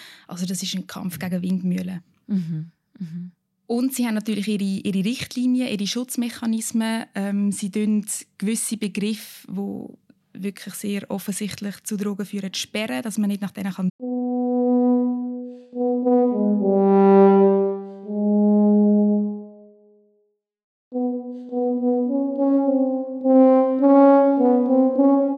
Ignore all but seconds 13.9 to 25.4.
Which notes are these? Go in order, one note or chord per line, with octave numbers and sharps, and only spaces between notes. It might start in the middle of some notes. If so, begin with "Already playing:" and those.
B3
B3
B3
G#3
G3
G#3
B3
B3
B3
C#4
C#4
C4
C4
C#4
B3
C4
C#4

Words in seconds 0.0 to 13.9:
Also das ist ein Kampf gegen Windmühlen. Mhm. Mhm. Und sie haben natürlich ihre, ihre Richtlinien, ihre Schutzmechanismen. Ähm, sie tun gewisse Begriffe, die wirklich sehr offensichtlich zu Drogen führen, sperren, dass man nicht nach denen